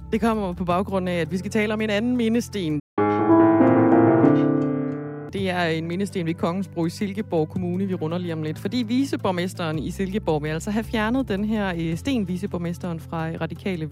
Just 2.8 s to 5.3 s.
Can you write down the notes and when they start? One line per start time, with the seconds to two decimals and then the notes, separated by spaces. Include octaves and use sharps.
2.98 G#2 G#4
3.19 A2
3.29 E4
3.39 A2
3.60 A#2 C4
3.76 A2
3.92 A#2 E4
4.07 C3
4.23 D3 C4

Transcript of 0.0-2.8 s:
Det kommer på baggrund af, at vi skal tale om en anden mindesten.